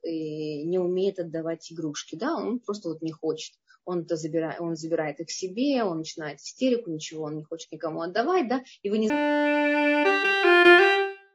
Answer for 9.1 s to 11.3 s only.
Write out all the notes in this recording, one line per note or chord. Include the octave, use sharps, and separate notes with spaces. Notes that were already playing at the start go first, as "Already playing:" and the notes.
Already playing: D4
G4
G4
F4
F4
G4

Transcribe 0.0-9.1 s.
не умеет отдавать игрушки, да, он просто вот не хочет. Он, -то забирает, он забирает их себе, он начинает истерику, ничего он не хочет никому отдавать, да, и вы не